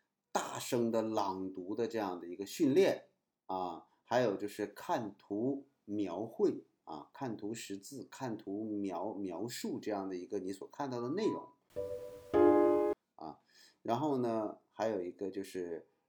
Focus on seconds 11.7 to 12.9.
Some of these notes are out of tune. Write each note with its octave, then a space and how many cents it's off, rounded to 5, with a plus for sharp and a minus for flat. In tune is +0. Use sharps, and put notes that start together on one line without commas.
B4 +0 D5 +0
D4 +40 F4 -5 G#4 +0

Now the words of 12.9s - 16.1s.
啊，然后呢，还有一个就是